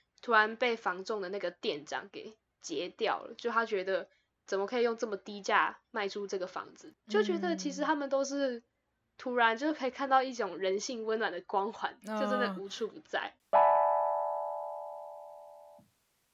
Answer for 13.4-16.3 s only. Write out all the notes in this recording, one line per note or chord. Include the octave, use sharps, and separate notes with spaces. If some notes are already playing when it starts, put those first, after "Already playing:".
D5 E5 F#5 G#5 A5 B5